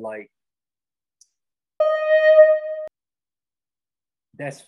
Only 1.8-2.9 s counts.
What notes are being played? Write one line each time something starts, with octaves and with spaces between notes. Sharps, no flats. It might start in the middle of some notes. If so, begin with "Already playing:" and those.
Already playing: D#5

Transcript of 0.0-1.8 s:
like